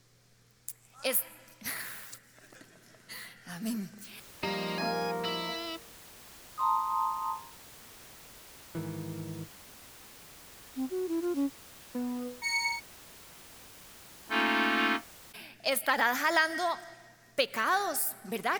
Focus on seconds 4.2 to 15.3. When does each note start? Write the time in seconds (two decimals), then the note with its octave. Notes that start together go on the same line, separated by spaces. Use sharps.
4.43 F3 G3 A#3 D#4
4.78 A#3 G#5
5.25 E4
6.58 A5 A#5 C6 D#6
8.75 G#2 D#3 E3
10.76 C4
10.90 F#4
11.08 E4
11.22 F4
11.35 C#4
11.95 B3
12.42 A#5 C#7
14.30 A3 A#3 C#4 D#4 F4 A4